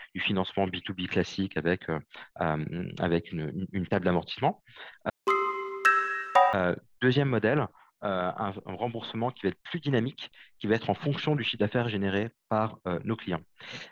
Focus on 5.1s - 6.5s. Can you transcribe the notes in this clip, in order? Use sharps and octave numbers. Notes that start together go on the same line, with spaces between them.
G4 C6 D#6 E6 C7
E6 G6 G#6 A#6 E7
C#5 F#5 G5 B5 D#6 A#6